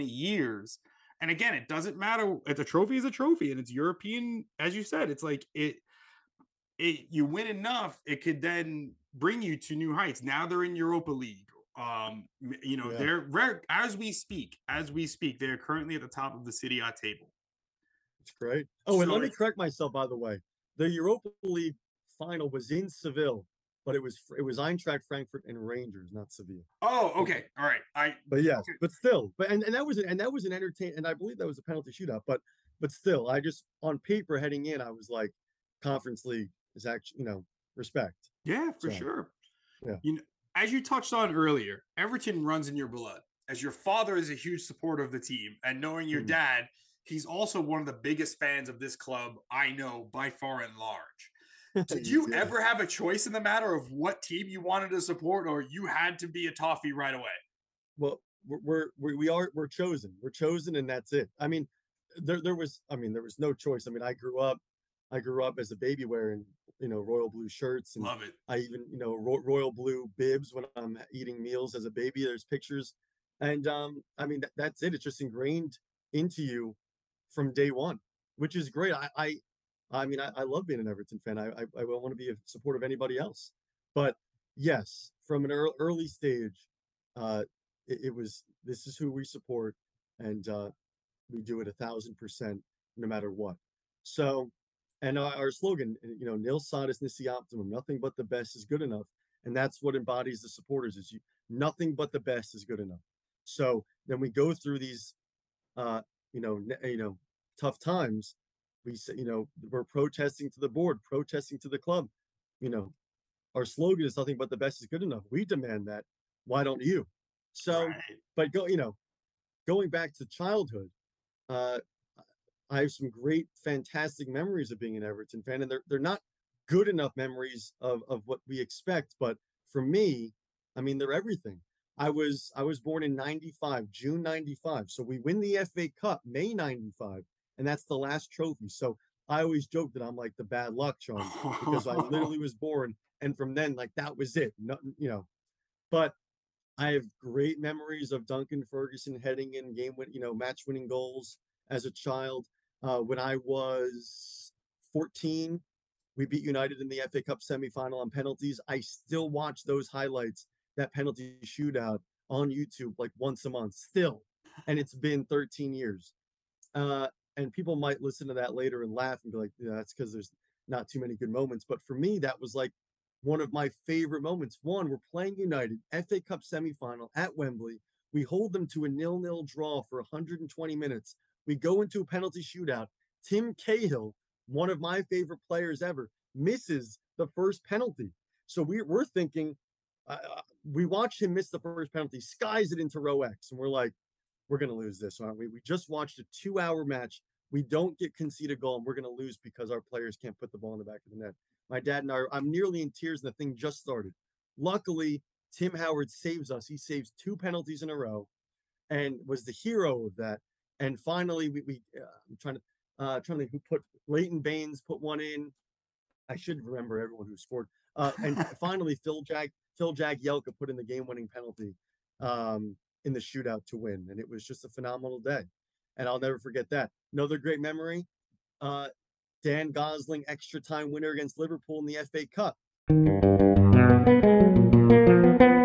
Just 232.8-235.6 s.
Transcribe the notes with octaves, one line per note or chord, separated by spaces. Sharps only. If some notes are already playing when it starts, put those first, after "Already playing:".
D#3
G2
G2
G2
G2
B2
B3
B3
G#3
F#3
A#2
A#2
A#3
F3
B3
B3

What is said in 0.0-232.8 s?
years. And again, it doesn't matter. If the trophy is a trophy and it's European, as you said, it's like it it you win enough, it could then bring you to new heights. Now they're in Europa League. Um, you know, Yeah. they're rare as we speak, as we speak, they're currently at the top of the Serie A table. It's great. Oh, and So let me correct myself, by the way. The Europa League final was in Seville, but it was it was Eintracht Frankfurt and Rangers, not Sevilla. Oh, okay. All right. I But yes, Okay. but still, but and, and that was and that was an entertain and I believe that was a penalty shootout. But but still, I just on paper heading in, I was like, Conference League is actually you know respect. yeah, for So, sure. yeah. You know, as you touched on earlier, Everton runs in your blood. As your father is a huge supporter of the team, and knowing your Mhm. dad, he's also one of the biggest fans of this club I know by far and large. Did you ever have a choice in the matter of what team you wanted to support, or you had to be a toffee right away? well we're, we're we we are we're chosen we're chosen and that's it i mean there there was i mean there was no choice i mean i grew up i grew up as a baby wearing you know royal blue shirts and Love it. i even you know ro- royal blue bibs when i'm eating meals as a baby there's pictures and um, I mean that, that's it. It's just ingrained into you from day one, which is great. I I, I mean I, I love being an Everton fan. I, I I want to be a support of anybody else, but yes, from an early, stage, uh, it, it was this is who we support, and uh, we do it a thousand percent no matter what. So, and our, our slogan, you know, nil satis nisi optimum, nothing but the best is good enough, and that's what embodies the supporters. Is you nothing but the best is good enough. So then we go through these, uh, you know, you know, tough times. We say, you know, we're protesting to the board, protesting to the club. You know, our slogan is nothing but the best is good enough. We demand that. Why don't you? So, Right. but go, you know, going back to childhood, uh, I have some great, fantastic memories of being an Everton fan, and they're they're not good enough memories of of what we expect. But for me, I mean, they're everything. I was I was born in '95, June '95, so we win the FA Cup May '95, and that's the last trophy. So I always joke that I'm like the bad luck charm because I literally was born, and from then, like that was it. Nothing, you know. But I have great memories of Duncan Ferguson heading in game win, you know, match winning goals as a child. Uh, when I was 14, we beat United in the FA Cup semifinal on penalties. I still watch those highlights, that penalty shootout on YouTube like once a month, still. And it's been 13 years. Uh, and people might listen to that later and laugh and be like, yeah, that's because there's not too many good moments. But for me, that was like one of my favorite moments. One, we're playing United, FA Cup semifinal at Wembley. We hold them to a nil-nil draw for 120 minutes. We go into a penalty shootout. Tim Cahill, one of my favorite players ever, misses the first penalty. So we, we're thinking, uh, we watch him miss the first penalty, skies it into row X, and we're like, we're going to lose this, aren't we? We just watched a two hour match. We don't get conceded a goal, and we're going to lose because our players can't put the ball in the back of the net. My dad and I, I'm nearly in tears, and the thing just started. Luckily, Tim Howard saves us. He saves two penalties in a row and was the hero of that. And finally, we, we uh, I'm trying to, uh, trying to think who put Leighton Baines put one in. I should remember everyone who scored. Uh, and finally, Phil Jack, Phil Jack Jagielka put in the game-winning penalty um, in the shootout to win, and it was just a phenomenal day. And I'll never forget that. Another great memory: uh, Dan Gosling extra time winner against Liverpool in the FA Cup.